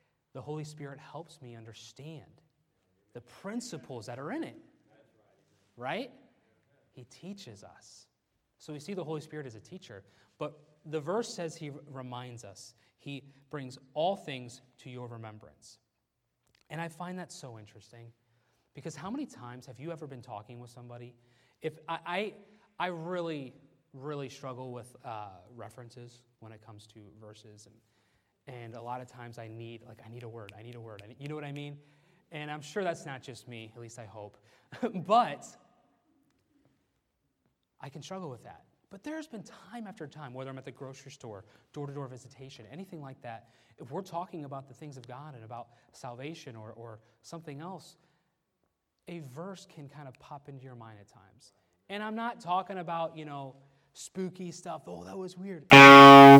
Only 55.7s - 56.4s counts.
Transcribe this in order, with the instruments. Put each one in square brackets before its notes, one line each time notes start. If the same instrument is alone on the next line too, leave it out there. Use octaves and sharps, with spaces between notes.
[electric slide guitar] C#3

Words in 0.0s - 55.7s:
the Holy Spirit helps me understand the principles that are in it. Right? He teaches us. So we see the Holy Spirit as a teacher. But the verse says he reminds us, he brings all things to your remembrance. And I find that so interesting because how many times have you ever been talking with somebody? If I, I, I really, really struggle with uh, references when it comes to verses, and, and a lot of times I need, like, I need a word, I need a word. Need, you know what I mean? And I'm sure that's not just me, at least I hope. but I can struggle with that. But there's been time after time, whether I'm at the grocery store, door to door visitation, anything like that, if we're talking about the things of God and about salvation or, or something else, a verse can kind of pop into your mind at times. And I'm not talking about, you know, spooky stuff. Oh, that was weird.